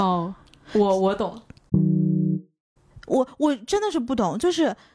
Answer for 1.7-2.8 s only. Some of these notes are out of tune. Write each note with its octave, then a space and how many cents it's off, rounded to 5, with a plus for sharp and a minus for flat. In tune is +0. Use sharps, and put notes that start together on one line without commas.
D#3 +0 F#3 +10